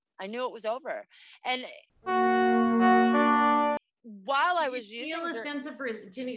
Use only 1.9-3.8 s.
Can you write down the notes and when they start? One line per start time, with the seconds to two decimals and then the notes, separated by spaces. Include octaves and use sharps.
2.07 A#3 F#4
2.80 F#4
3.14 D4